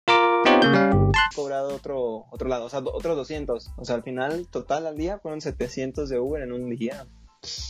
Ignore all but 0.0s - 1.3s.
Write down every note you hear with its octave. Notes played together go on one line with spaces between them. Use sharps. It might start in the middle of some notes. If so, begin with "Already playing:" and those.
F4 A#4 A#5 D6
B3 C4 D#4 F4 G4 C#5
C#3 A#3 G6
G3 C#4 F5
G1 G4
A5 C6 F#6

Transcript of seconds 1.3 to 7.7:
cobrado otro otro lado, o sea, otros 200. O sea, al final, total al día, fueron 700 de Uber en un día.